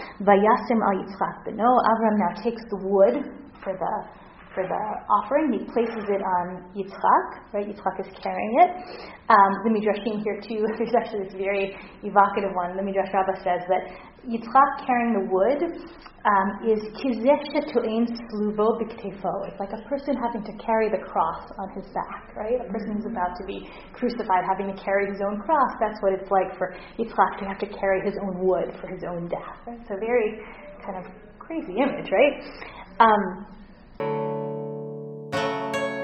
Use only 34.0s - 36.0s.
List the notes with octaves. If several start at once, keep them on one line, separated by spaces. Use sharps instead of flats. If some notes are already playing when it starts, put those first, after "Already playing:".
Already playing: D3 F#3 A3 E4 F#4
C#3 F#3 A3 F#4
C#5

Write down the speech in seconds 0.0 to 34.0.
vayasem al Yitzchak beno. Abraham now takes the wood for the for the offering. He places it on Yitzchak, right? Yitzchak is carrying it. Um, the Midrashim here too, there's actually this very evocative one. The Midrash Rabbah says that Yitzchak carrying the wood um, is kizeh sheto'en sluvo b'ktefo. It's like a person having to carry the cross on his back, right? A person who's about to be crucified having to carry his own cross. That's what it's like for Yitzchak to have to carry his own wood for his own death. Right? A very kind of crazy image, right? Um,